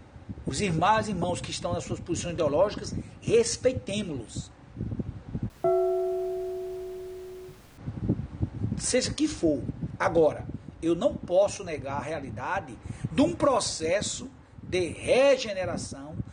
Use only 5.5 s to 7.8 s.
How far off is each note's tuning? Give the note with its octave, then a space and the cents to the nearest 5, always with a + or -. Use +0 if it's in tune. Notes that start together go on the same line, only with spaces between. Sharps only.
F#4 +0 E5 +35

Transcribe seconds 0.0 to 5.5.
Os irmãos e irmãos que estão nas suas posições ideológicas, respeitemos-los.